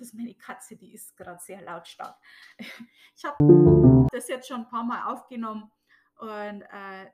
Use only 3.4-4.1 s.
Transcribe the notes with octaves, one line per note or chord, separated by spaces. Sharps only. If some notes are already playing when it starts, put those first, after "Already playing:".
Already playing: D3
F3
D2
C3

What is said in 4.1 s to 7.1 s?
das jetzt schon ein paar Mal aufgenommen und äh,